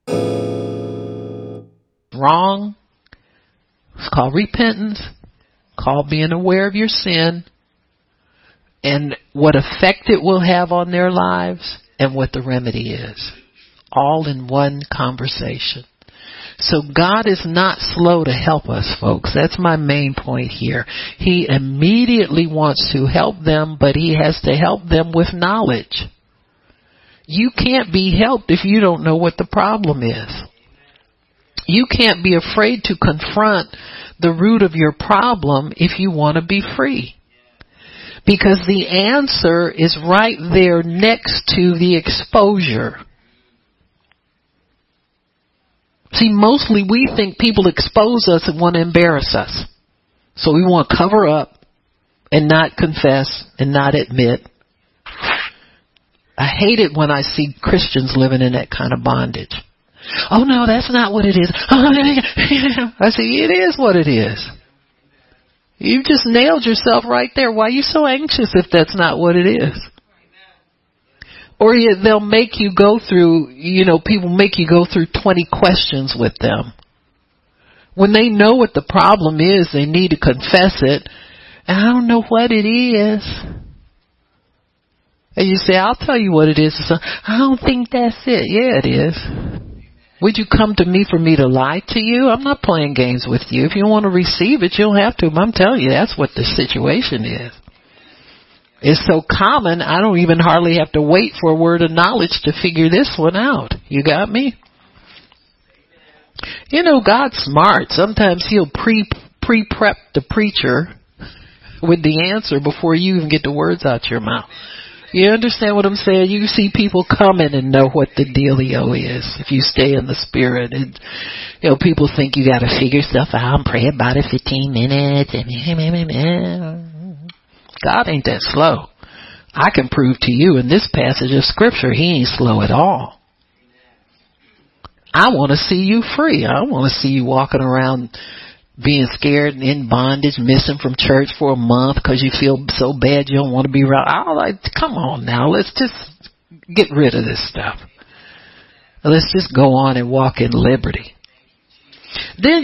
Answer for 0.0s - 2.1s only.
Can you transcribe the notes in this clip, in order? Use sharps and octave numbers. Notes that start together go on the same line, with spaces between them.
F2 A2 C#3 B3